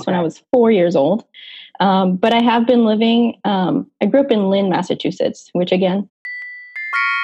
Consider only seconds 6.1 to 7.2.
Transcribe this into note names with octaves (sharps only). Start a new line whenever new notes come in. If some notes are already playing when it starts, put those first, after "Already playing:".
B6
B6
A6 C7
C#6 F6 A#6 B6 C#7 D7